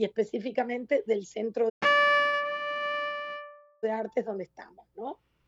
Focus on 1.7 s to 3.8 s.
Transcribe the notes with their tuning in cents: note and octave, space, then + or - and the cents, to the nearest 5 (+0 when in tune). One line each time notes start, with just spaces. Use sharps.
D5 -20
D5 -5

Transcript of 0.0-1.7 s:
específicamente del centro